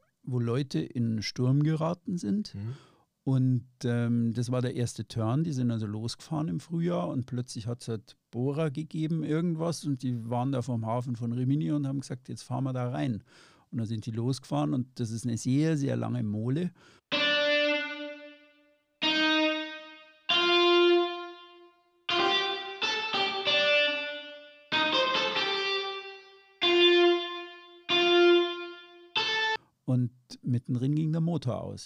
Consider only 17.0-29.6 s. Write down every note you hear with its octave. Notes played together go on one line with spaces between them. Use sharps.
D4
D#4
F4
F4
G4
A4
G4
D4
D#4
C5
A4
G4
F4
F4
A4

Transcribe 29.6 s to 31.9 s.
Und mittendrin ging der Motor aus.